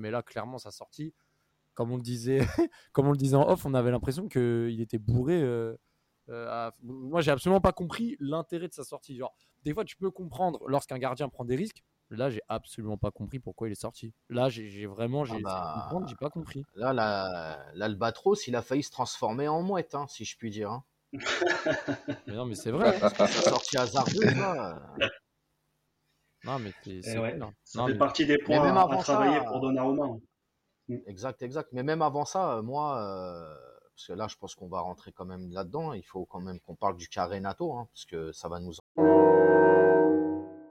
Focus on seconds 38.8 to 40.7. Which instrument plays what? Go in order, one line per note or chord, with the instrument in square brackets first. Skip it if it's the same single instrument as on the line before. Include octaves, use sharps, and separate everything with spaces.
[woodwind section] F#2 E3 D#4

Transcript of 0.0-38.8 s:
mais là, clairement, sa sortie, comme on le disait, comme on le disait en off, on avait l'impression qu'il était bourré. euh, euh, à- Moi, j'ai absolument pas compris l'intérêt de sa sortie. Genre, des fois, tu peux comprendre lorsqu'un gardien prend des risques. Là, j'ai absolument pas compris pourquoi il est sorti. Là, j'ai vraiment, j'ai Ah bah. j'ai pas compris. Là, la- l'Albatros, il a failli se transformer en mouette, hein, si je puis dire. Hein. Mais non, mais c'est vrai. Sa sortie hasardeuse, là. Non, mais c'est c'est Eh ouais. Ça Non, fait mais- partie des points à, à travailler ça, pour Donnarumma. Exact, exact. Mais même avant ça, euh, moi, euh, parce que là, je pense qu'on va rentrer quand même là-dedans. Il faut quand même qu'on parle du cas Renato, hein, parce que ça va nous